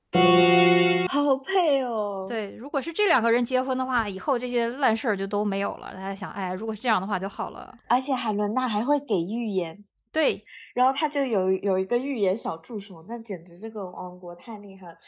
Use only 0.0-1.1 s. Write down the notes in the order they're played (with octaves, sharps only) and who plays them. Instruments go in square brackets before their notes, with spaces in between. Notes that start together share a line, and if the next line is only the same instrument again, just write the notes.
[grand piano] F3 [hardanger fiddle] F#4 F5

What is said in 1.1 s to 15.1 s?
好配哦。，对，如果是这两个人结婚的话，以后这些烂事儿就都没有了。大家想，哎，如果是这样的话就好了。而且海伦娜还会给预言，对，然后他就有有一个预言小助手，那简直这个王国太厉害了。